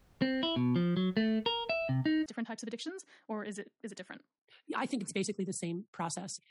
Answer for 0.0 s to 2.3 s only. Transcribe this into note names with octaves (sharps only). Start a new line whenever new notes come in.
C4
E4
B2
F3
F#3
A3
A#4
E5
C3
D#4